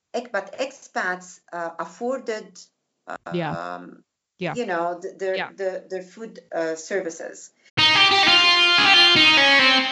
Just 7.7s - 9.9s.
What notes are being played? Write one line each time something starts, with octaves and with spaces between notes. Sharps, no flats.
D#4
G4
G4
D#4
F4
G#4
G4
F4
D#4
C#4
C4